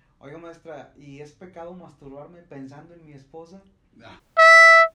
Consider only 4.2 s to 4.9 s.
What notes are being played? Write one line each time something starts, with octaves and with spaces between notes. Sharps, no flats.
E5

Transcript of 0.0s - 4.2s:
oiga maestra, ¿y es pecado masturbarme pensando en mi esposa?